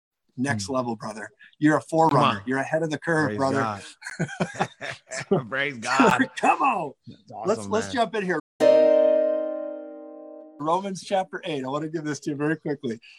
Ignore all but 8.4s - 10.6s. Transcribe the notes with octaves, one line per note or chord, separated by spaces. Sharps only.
C4 D#4 A#4 C5 D5 D#5